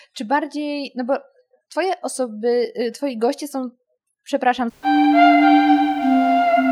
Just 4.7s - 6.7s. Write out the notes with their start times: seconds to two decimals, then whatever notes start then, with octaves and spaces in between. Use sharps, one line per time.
4.84 D4 G5
5.13 F5
5.43 G5
6.02 C4 F5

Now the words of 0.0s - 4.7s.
Czy bardziej, no bo twoje osoby, y, twoi goście są, przepraszam